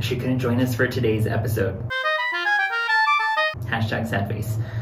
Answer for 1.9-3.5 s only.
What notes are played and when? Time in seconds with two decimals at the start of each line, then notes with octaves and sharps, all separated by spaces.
1.91 C5
2.04 D#5
2.18 B5
2.33 F4
2.45 G#5
2.59 G5
2.71 A#4
2.89 A5
3.07 D6
3.19 A5
3.37 D#5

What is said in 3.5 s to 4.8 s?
Hashtag sad face